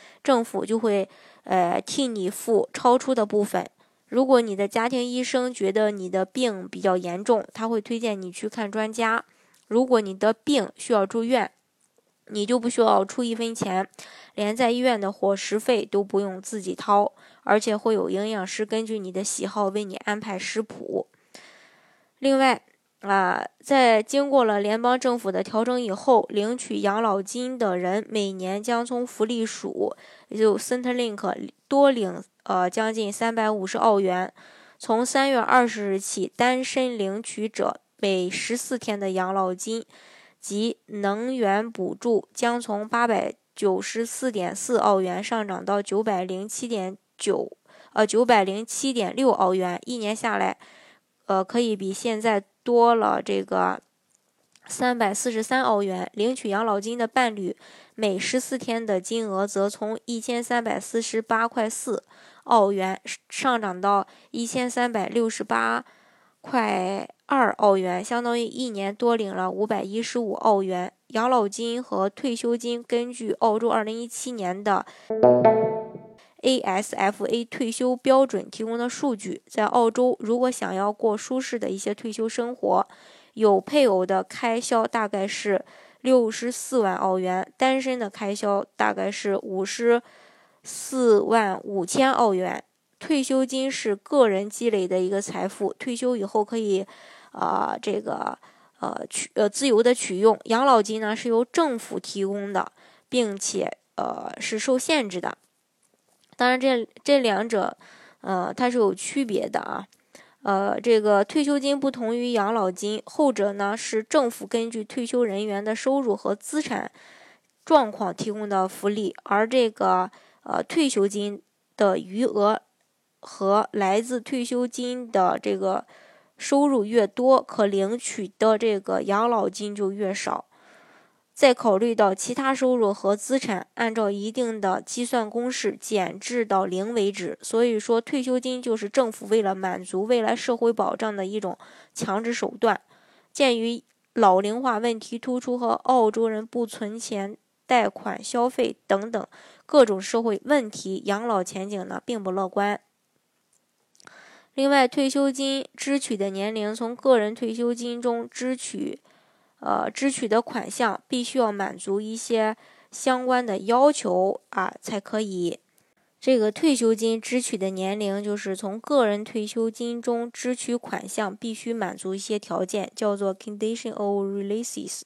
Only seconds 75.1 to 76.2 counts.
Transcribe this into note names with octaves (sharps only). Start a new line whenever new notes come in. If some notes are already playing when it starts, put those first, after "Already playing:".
Already playing: A3
B2
A3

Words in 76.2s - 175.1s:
ASFA 退休标准提供的数据，在澳洲，如果想要过舒适的一些退休生活，有配偶的开销大概是六十四万澳元，单身的开销大概是五十四万五千澳元。退休金是个人积累的一个财富，退休以后可以。啊，这个呃取呃自由的取用养老金呢是由政府提供的，并且呃是受限制的。当然，这这两者呃它是有区别的啊。呃，这个退休金不同于养老金，后者呢是政府根据退休人员的收入和资产状况提供的福利，而这个呃退休金的余额和来自退休金的这个收入越多，可领取的这个养老金就越少。再考虑到其他收入和资产，按照一定的计算公式减至到零为止。所以说，退休金就是政府为了满足未来社会保障的一种强制手段。鉴于老龄化问题突出和澳洲人不存钱、贷款、消费等等各种社会问题，养老前景呢并不乐观。另外，退休金支取的年龄从个人退休金中支取。呃，支取的款项必须要满足一些相关的要求啊，才可以。这个退休金支取的年龄，就是从个人退休金中支取款项必须满足一些条件，叫做 condition of releases。